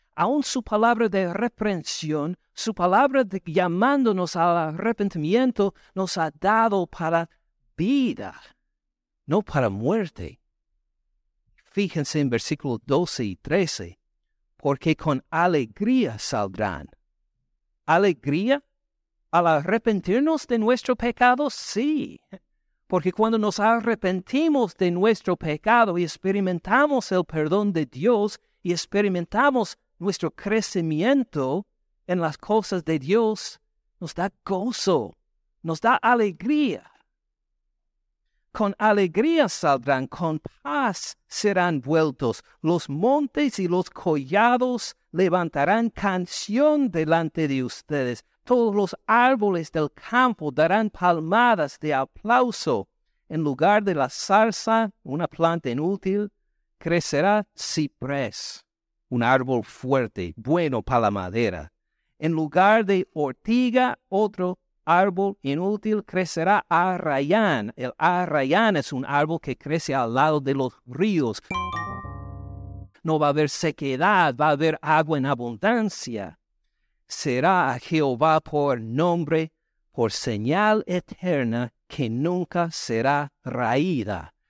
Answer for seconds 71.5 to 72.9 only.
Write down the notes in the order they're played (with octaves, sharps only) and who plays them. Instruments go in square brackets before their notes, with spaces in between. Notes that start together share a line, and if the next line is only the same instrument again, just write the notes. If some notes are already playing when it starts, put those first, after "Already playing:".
[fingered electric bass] E2 F#3 [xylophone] C6 D7
[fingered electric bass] G#2 E3 [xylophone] D6 A#6
[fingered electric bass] F2 B2 G3
C#2 G2 C#3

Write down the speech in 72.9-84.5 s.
No va a haber sequedad, va a haber agua en abundancia. Será Jehová por nombre, por señal eterna que nunca será raída.